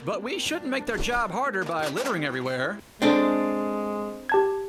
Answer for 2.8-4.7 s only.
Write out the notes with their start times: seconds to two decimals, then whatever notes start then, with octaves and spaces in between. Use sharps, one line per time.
3.02 G#3 C4 D4 A4
4.29 G4 A5 G#6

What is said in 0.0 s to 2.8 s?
but we shouldn't make their job harder by littering everywhere.